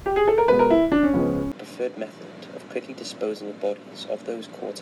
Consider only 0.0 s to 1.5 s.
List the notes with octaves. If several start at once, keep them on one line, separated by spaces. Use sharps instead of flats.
G4
G#4
A4
A#4
B2 G#3 B3 B4
A#4
E4
D4
C#4
C#2 C#3 F3 G#3 B3